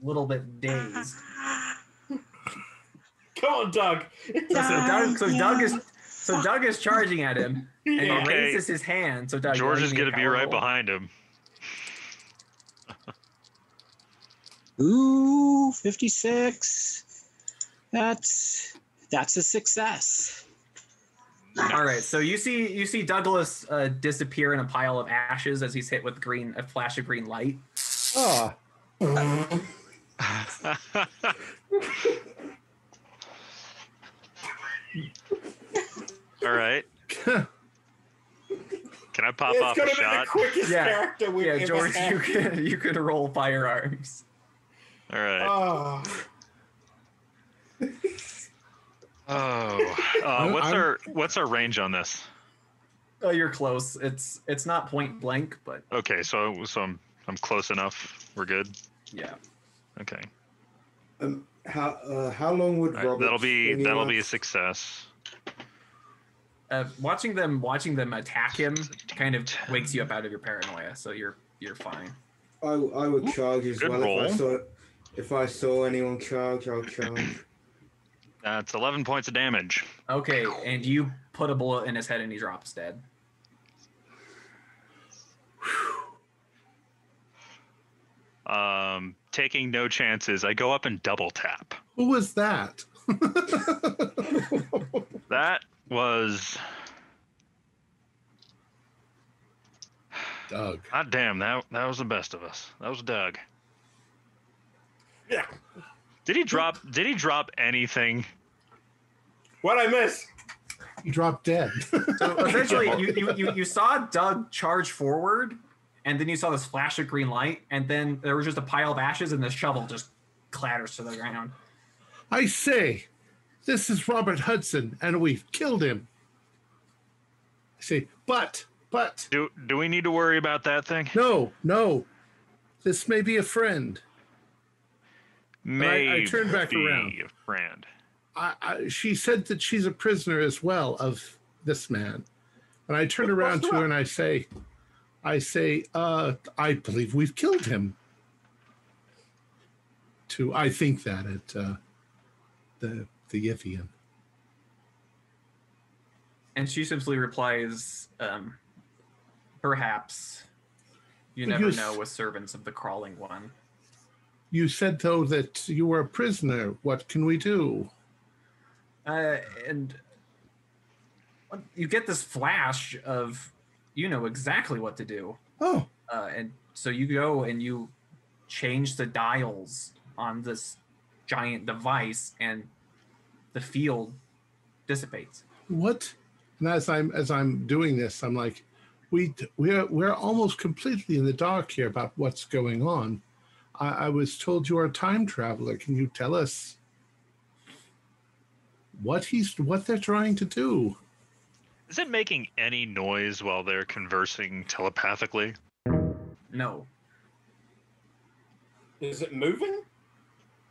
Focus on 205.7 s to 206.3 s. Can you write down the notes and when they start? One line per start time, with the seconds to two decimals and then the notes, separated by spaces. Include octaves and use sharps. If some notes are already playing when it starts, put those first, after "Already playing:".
205.86 B2
205.89 E2
205.93 D#3
205.97 G2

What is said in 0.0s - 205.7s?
little bit dazed. Come on, Doug. So, so Doug, so Doug is so Doug is charging at him, and Yeah. he Okay. raises his hand. So Doug, George is going to be right roll? behind him. Ooh, 56. That's that's a success. All right, so you see you see Douglas uh, disappear in a pile of ashes as he's hit with green a flash of green light. Ah, All right. Can I pop it's off gonna a be shot? the quickest Yeah. character we've Yeah, ever George, had. you could you could roll firearms. All right. Oh, Oh, uh, what's I'm- our what's our range on this? Oh, you're close. It's it's not point blank, but Okay, so so I'm I'm close enough. We're good. yeah. Okay, Um, how uh, how long would All right, Robert? that'll be swing that'll out? be a success. Uh, watching them watching them attack him kind of wakes you up out of your paranoia, so you're you're fine. I I would charge as Good well roll. if I saw if I saw anyone charge. I'll charge. That's 11 points of damage. Okay, and you put a bullet in his head and he drops dead. Um, taking no chances, I go up and double tap. who was that? That was Doug. God damn, that that was the best of us. That was Doug. Yeah. Did he drop? Did he drop anything? What I miss? You dropped dead. So essentially, you, you, you, you saw Doug charge forward, and then you saw this flash of green light, and then there was just a pile of ashes, and the shovel just clatters to the ground. I say, this is Robert Huston, and we've killed him. I say, but, but, Do do we need to worry about that thing? no, no. This may be a friend. I- I Maybe turned back around. a friend. I, I, she said that she's a prisoner as well of this man. And I turn around to her and I say, I say, uh, I believe we've killed him. To I think that at uh, the the Yithian. And she simply replies, um, "Perhaps you But never you know with servants of the crawling one." You said though that you were a prisoner. What can we do? Uh, and you get this flash of you know exactly what to do, Oh, uh, and so you go and you change the dials on this giant device, and the field dissipates. what? And as I'm as I'm doing this, I'm like, we we're we're almost completely in the dark here about what's going on. I, I was told you are a time traveler. Can you tell us what he's what they're trying to do? Is it making any noise while they're conversing telepathically?